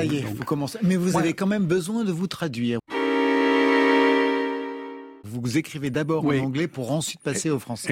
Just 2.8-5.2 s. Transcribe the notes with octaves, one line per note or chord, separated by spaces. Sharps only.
C#4 D#4 E4 G4 A4 A#4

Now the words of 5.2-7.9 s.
Vous écrivez d'abord en anglais pour ensuite passer au français.